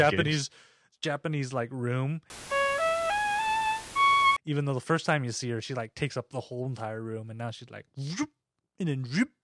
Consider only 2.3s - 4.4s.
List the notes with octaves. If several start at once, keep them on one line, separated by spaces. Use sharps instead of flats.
C#5
E5
G#5
A5
C#6